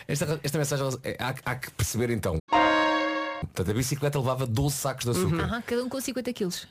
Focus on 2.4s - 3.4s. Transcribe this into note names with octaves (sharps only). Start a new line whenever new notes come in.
D#4 C5 C#5 F5 A#5 C6